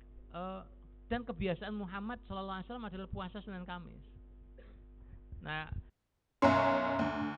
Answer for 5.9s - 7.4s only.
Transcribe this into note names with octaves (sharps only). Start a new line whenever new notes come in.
B1 F#2 C#4 E5 A#5 C6
D2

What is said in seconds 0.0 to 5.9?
uh, dan kebiasaan Muhammad Shallallahu Alaihi Wasallam adalah puasa Senin Kamis. Nah,